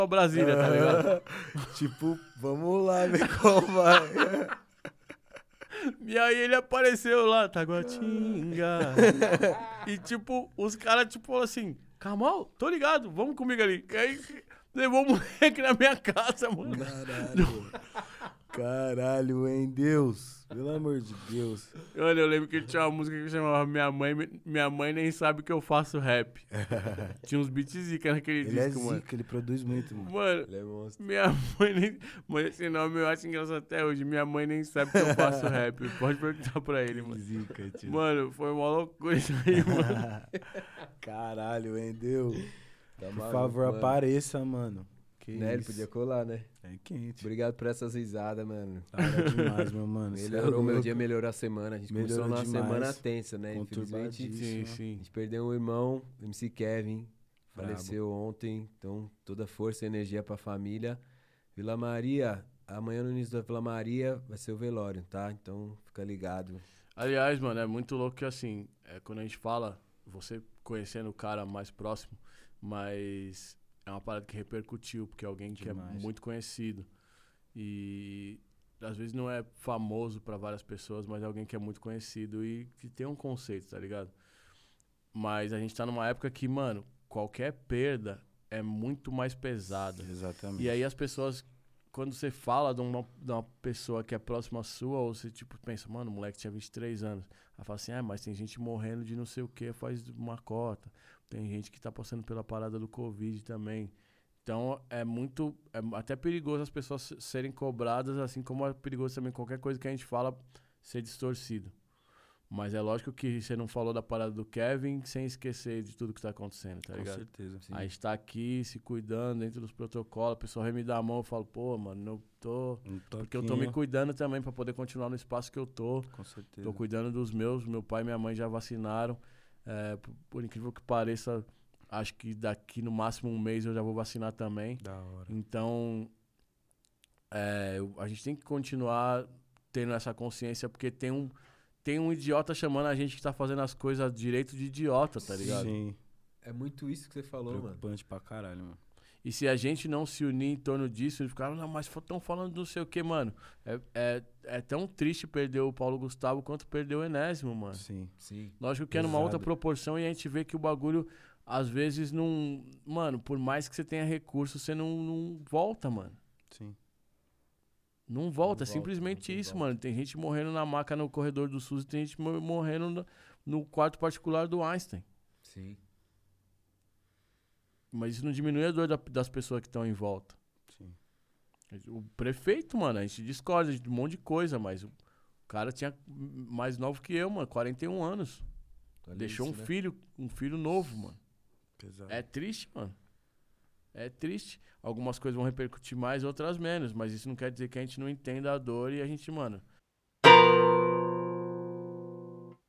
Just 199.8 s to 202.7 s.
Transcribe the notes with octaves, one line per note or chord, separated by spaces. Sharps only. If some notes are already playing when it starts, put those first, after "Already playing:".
B2 F3 A#4 B4 A#5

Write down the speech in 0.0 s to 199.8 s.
Brasília, tá ligado? tipo, vamos lá ver como vai. E aí ele apareceu lá, Taguatinga. e tipo, os caras, tipo, falaram assim, Kamal, tô ligado, vamos comigo ali. E aí levou o moleque na minha casa, mano. Caralho, hein, Deus. Pelo amor de Deus. Olha, eu lembro que tinha uma música que chamava Minha Mãe, Minha Mãe Nem Sabe Que Eu Faço Rap. tinha uns beats zica naquele Ele é disco, mano. zica, ele produz muito, mano. Mano, Ele é monstro. minha mãe nem... Mano, esse nome eu acho engraçado até hoje. Minha mãe nem sabe que eu faço rap. Pode perguntar pra ele, mano. Zica, tio. Mano, foi uma loucura isso aí, mano. Caralho, hein, Deus. Tá Por maluco, favor, mano. apareça, mano. Que Né, ele isso. podia colar, né? É quente. Obrigado por essas risadas, mano. Da hora demais, meu mano. É Melhorou, meu louco. dia melhorou a semana. A gente Melhorou começou numa demais. semana tensa, né? Infelizmente, Conturbadíssimo. Sim, a sim. gente perdeu um irmão, MC Kevin. Brabo. Faleceu ontem. Então, toda força e energia pra família. Vila Maria, amanhã no início da Vila Maria vai ser o velório, tá? Então, fica ligado. Aliás, mano, é muito louco que assim, é, quando a gente fala, você conhecendo o cara mais próximo, mas é uma parada que repercutiu, porque é alguém que é muito conhecido. E às vezes não é famoso pra várias pessoas, mas é alguém que é muito conhecido e que tem um conceito, tá ligado? Mas a gente tá numa época que, mano, qualquer perda é muito mais pesada. Exatamente. E aí as pessoas, quando você fala de uma, de uma pessoa que é próxima sua, ou você tipo pensa, mano, o moleque tinha 23 anos. Ela fala assim, ah, mas tem gente morrendo de não sei o que faz uma cota. Tem gente que tá passando pela parada do Covid também. Então é muito. É até perigoso as pessoas se- serem cobradas, assim como é perigoso também qualquer coisa que a gente fala ser distorcido. Mas é lógico que você não falou da parada do Kevin sem esquecer de tudo que tá acontecendo, tá Com ligado? certeza. Sim. A gente tá aqui se cuidando dentro dos protocolos. O pessoal me dar a mão, eu falo, pô, mano, eu tô. Um Porque eu tô me toquinho, cuidando também pra poder continuar no espaço que eu tô. Com certeza. Tô cuidando dos meus. Meu pai e minha mãe já vacinaram. É, por, incrível que pareça, acho que daqui no máximo um mês eu já vou vacinar também. Da hora. Então, é, a gente tem que continuar tendo essa consciência, porque tem um, tem um idiota chamando a gente que tá fazendo as coisas direito de idiota, tá ligado? Sim. É muito isso que você falou, mano. Preocupante pra caralho, mano. E se a gente não se unir em torno disso, eles ficaram, não, mas estão falando não sei o que, mano. É, é, é tão triste perder o Paulo Gustavo quanto perder o Enésimo, mano. Sim. Sim. Lógico que é numa outra proporção e a gente vê que o bagulho, às vezes, não. Mano, por mais que você tenha recurso, você não, não volta, mano. Sim. Não volta, é simplesmente isso, volta. mano. Tem gente morrendo na maca no corredor do SUS e tem gente mo- morrendo no, no quarto particular do Einstein. Sim. Mas isso não diminui a dor da- das pessoas que estão em volta. Sim. O prefeito, mano, a gente discorda de um monte de coisa, mas o cara tinha mais novo que eu, mano, 41 anos. Olha Deixou isso, um né? filho, um filho novo, mano. Pesado. É triste, mano. É triste. Algumas coisas vão repercutir mais, outras menos. Mas isso não quer dizer que a gente não entenda a dor e a gente, mano,